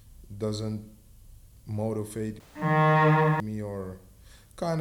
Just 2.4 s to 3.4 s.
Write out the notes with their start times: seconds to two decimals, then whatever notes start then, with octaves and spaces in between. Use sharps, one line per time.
2.60 D#3